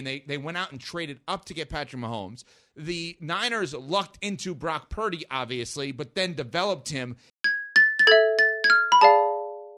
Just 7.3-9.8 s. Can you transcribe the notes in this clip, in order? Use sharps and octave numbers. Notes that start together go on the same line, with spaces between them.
G#6
A6
A6
A4 E5 G#6
A6
G#6
F6
B5
G#4 D5 F5 A5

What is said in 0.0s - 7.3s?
And they, they went out and traded up to get Patrick Mahomes. The Niners lucked into Brock Purdy, obviously, but then developed him.